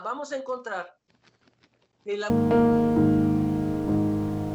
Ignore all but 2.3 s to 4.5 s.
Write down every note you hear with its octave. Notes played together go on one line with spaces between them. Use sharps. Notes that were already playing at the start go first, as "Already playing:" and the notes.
Already playing: G#2 D#3 A#3
A#3
G#2 D#3
G#2 D#3